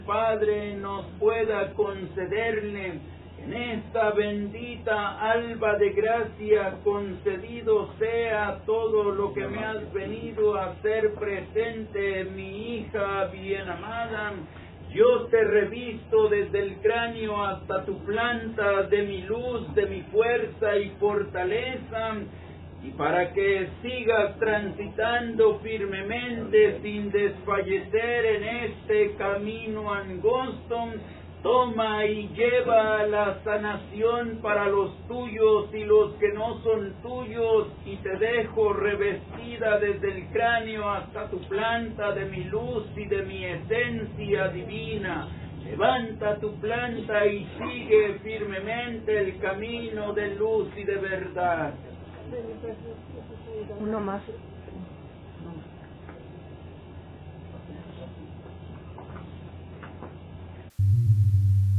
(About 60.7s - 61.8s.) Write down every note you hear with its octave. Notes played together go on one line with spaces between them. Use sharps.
G2
A#2
G#2
G2
G2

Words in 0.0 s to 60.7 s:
Padre nos pueda concederle. En esta bendita alba de gracia concedido sea todo lo que me has venido a hacer presente, mi hija bien amada yo te revisto desde el cráneo hasta tu planta de mi luz, de mi fuerza y fortaleza, y para que sigas transitando firmemente sin desfallecer en este camino angosto, Toma y lleva la sanación para los tuyos y los que no son tuyos, y te dejo revestida desde el cráneo hasta tu planta de mi luz y de mi esencia divina. Levanta tu planta y sigue firmemente el camino de luz y de verdad. Uno más.